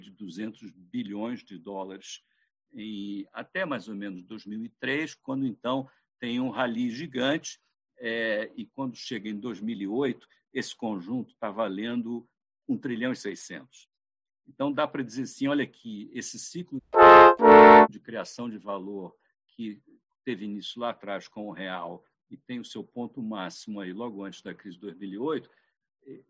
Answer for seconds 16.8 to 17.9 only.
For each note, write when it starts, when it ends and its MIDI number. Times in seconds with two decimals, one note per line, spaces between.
16.95 17.28 65
16.95 17.28 68
16.95 17.28 69
16.95 17.28 72
16.95 17.28 75
17.42 17.82 57
17.42 17.82 62
17.42 17.82 66
17.42 17.82 69
17.42 17.82 70